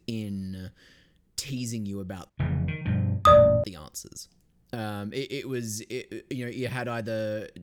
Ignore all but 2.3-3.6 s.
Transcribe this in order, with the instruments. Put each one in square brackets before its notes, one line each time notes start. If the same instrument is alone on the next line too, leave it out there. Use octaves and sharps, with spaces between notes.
[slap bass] F1 C#3 E3
D#3
G2 B2 F3
[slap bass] D#1 A1 F#2 [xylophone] D5 D#6